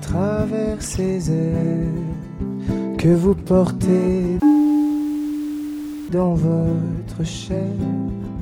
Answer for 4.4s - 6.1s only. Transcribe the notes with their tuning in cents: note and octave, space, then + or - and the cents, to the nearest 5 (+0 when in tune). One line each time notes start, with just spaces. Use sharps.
D4 +20